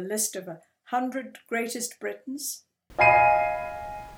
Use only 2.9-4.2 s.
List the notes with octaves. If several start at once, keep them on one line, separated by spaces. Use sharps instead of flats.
D#5 F5 G#5 B5 C7 D#7